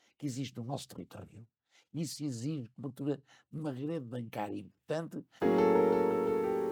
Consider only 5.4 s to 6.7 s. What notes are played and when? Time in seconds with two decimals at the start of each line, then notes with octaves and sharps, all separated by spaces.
5.41 A2 F#3 A#3 C#4 G#4
5.58 A4
5.75 A#4
5.92 A4
6.11 A4
6.27 A4
6.44 G4